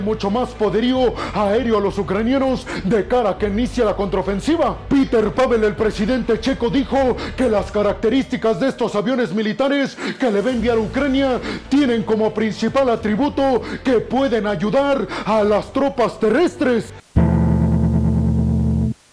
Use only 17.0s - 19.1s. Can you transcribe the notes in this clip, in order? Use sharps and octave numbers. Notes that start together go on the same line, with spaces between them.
D#2 B2 E3 F3 A3